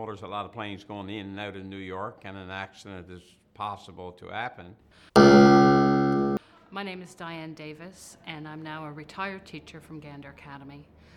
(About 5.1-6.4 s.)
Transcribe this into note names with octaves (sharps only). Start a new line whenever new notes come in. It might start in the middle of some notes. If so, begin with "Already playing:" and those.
C#2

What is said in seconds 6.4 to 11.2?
My name is Diane Davis, and I'm now a retired teacher from Gander Academy.